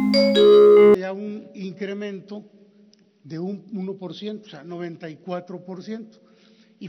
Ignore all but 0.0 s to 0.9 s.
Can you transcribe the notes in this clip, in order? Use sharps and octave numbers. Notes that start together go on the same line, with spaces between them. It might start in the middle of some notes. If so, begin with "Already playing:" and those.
Already playing: G#3 C4
C#5
F4 G#4
G#3